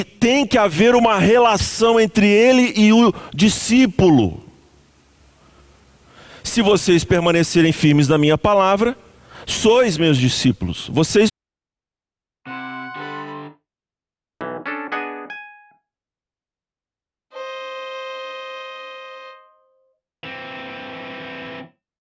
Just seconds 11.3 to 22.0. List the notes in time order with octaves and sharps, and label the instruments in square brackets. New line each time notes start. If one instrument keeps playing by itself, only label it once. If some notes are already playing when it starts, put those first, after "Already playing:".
[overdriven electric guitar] C3 [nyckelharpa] E4 [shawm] F#5 [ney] C6
[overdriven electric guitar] D3 G4 [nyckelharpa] A4 B5
[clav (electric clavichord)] B1 E3
C#4 D4 A4
B3 D4 G#4 D#5 F#5 G#5
G#5
[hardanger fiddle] C5 D#5
[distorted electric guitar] E3 C4